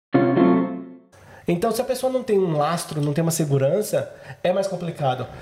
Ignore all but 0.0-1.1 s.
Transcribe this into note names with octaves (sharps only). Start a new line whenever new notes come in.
C3 C#4 F4
F#3 A3 C4 C#4 F4